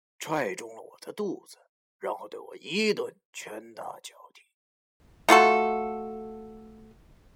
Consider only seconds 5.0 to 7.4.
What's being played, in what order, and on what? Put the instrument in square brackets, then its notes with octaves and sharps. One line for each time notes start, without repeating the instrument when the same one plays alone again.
[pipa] A3 F4 F#4 A4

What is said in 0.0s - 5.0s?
踹中了我的肚子，然后对我一顿拳打脚踢。